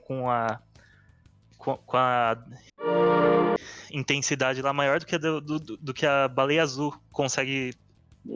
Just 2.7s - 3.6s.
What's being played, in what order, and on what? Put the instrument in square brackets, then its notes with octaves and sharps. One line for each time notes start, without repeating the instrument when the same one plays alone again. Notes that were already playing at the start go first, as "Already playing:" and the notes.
[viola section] D3 F3 G#3 D4 A#4 D5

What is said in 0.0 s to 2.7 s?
com a com, com a